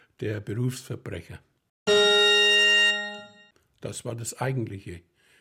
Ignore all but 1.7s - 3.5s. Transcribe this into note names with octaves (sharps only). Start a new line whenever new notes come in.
G#3 F6 A#6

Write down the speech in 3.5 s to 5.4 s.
Das war das eigentliche